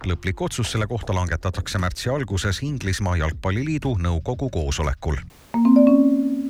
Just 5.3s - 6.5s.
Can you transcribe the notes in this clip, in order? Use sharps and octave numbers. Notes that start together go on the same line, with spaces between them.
A#3
C4
D5
C#4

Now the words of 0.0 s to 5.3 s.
lõplik otsus selle kohta langetatakse märtsi alguses Inglismaa Jalgpalliliidu nõukogu koosolekul.